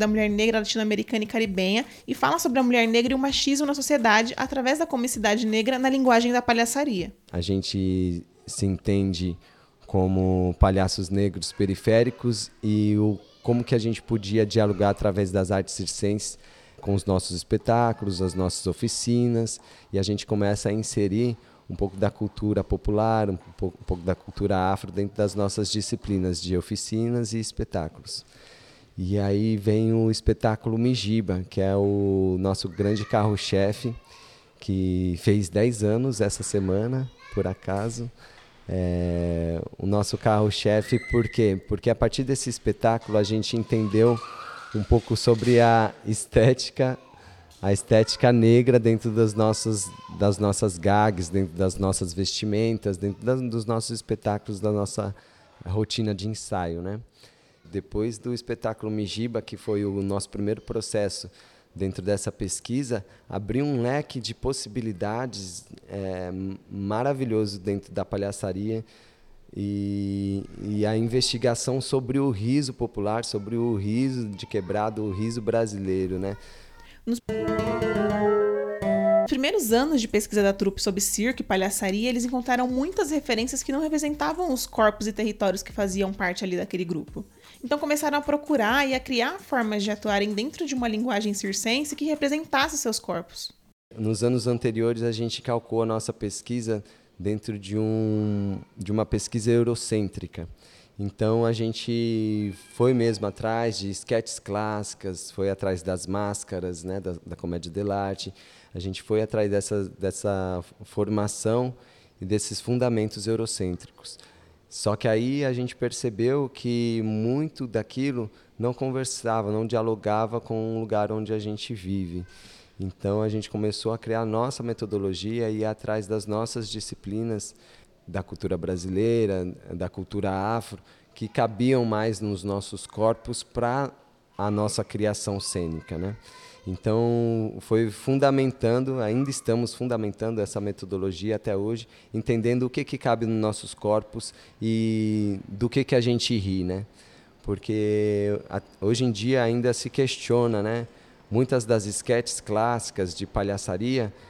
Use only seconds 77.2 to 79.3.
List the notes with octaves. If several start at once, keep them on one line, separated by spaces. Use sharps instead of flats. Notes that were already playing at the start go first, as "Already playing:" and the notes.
A3
E4
A3
A3
A#3 F4
A3 F4
G#3 G4
G#3 G#4
A4
C5
C#5
D#5
G3 E5
E5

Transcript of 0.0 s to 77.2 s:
da Mulher Negra Latino-Americana e Caribenha e fala sobre a mulher negra e o machismo na sociedade através da comicidade negra na linguagem da palhaçaria. A gente se entende como palhaços negros periféricos e o como que a gente podia dialogar através das artes circenses com os nossos espetáculos, as nossas oficinas, e a gente começa a inserir um pouco da cultura popular, um pouco, um pouco da cultura afro dentro das nossas disciplinas de oficinas e espetáculos. E aí vem o espetáculo Mijiba, que é o nosso grande carro-chefe, que fez 10 anos essa semana, por acaso. É, o nosso carro-chefe, por quê? Porque a partir desse espetáculo a gente entendeu um pouco sobre a estética, a estética negra dentro das nossas, das nossas gags, dentro das nossas vestimentas, dentro das, dos nossos espetáculos, da nossa rotina de ensaio, né? Depois do espetáculo Mijiba, que foi o nosso primeiro processo dentro dessa pesquisa, abriu um leque de possibilidades é, maravilhoso dentro da palhaçaria e, e, a investigação sobre o riso popular, sobre o riso de quebrado, o riso brasileiro, né? Nos